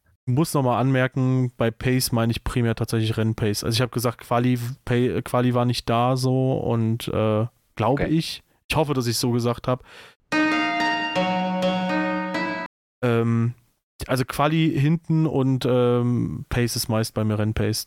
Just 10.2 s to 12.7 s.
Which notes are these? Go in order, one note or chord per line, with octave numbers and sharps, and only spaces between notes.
D#4
F5
A#5
F#3
F#3
D#4
E4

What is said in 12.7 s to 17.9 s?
ähm, also Quali hinten und ähm, Pace ist meist bei mir Rennpace.